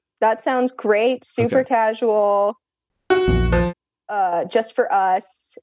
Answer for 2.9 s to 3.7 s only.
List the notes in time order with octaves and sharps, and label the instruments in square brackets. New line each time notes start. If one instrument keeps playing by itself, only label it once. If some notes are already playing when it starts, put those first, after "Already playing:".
[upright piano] F#4
[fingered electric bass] A#1 E2
[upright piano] F3